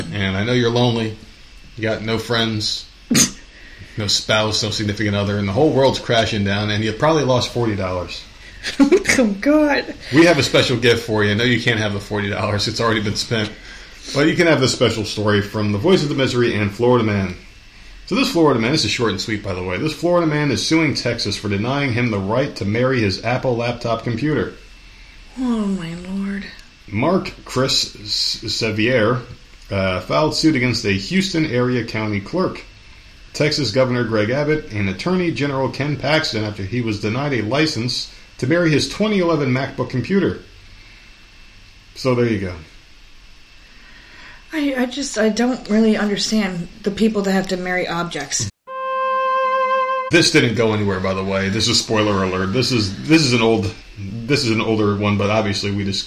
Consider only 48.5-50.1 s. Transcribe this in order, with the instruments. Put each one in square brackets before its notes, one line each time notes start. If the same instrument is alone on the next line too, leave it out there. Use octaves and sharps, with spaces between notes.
[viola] C5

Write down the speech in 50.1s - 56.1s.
This didn't go anywhere, by the way. This is spoiler alert. This is this is an old, this is an older one, but obviously we just